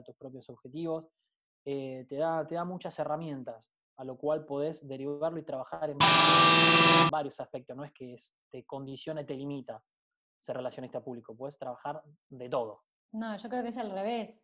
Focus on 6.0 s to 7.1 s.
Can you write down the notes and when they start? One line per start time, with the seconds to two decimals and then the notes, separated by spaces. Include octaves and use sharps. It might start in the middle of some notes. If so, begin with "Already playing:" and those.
6.01 E3 G4